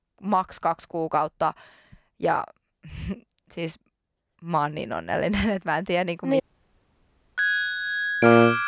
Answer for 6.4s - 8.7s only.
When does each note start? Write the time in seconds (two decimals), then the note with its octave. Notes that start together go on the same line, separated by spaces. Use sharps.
7.38 F#6 G#6
8.22 A#2 D6 F6 D7